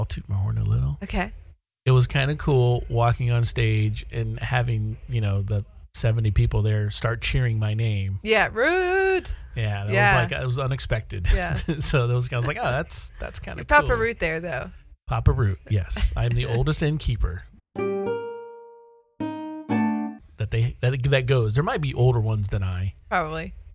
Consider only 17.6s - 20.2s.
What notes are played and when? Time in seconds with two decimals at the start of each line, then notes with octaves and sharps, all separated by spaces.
17.75 G3 G4
18.06 A#4
19.20 D#4
19.69 A3 D4 F#5 G#5 A5